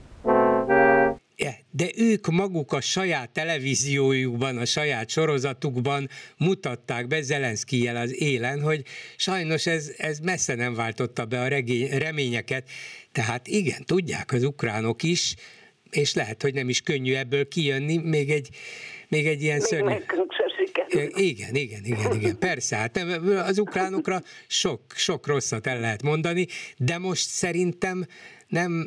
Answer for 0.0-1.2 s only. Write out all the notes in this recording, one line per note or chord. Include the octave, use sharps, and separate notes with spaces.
B2 A3 C4
C#3 A#3 G4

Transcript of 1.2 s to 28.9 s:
de ők maguk a saját televíziójukban, a saját sorozatukban mutatták be Zelenszkijel az élen, hogy sajnos ez, ez messze nem váltotta be a regény, reményeket. Tehát igen, tudják az ukránok is, és lehet, hogy nem is könnyű ebből kijönni, még egy, még egy ilyen szörnyű... Igen, igen, igen, igen, persze, hát nem, az ukránokra sok, sok rosszat el lehet mondani, de most szerintem nem,